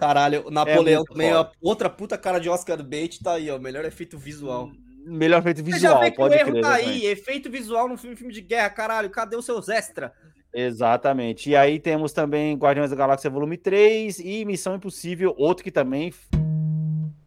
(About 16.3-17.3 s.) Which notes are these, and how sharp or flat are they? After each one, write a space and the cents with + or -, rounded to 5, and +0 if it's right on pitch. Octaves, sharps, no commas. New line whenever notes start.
D#3 +10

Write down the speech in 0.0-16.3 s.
Caralho, Napoleão é também, ó, outra puta cara de Oscar bait tá aí, ó. Melhor efeito visual. Melhor efeito visual, Você já vê pode o erro crer, tá aí, efeito visual no filme, filme de guerra, caralho. Cadê os seus extra? Exatamente. E aí temos também Guardiões da Galáxia Volume 3 e Missão Impossível, outro que também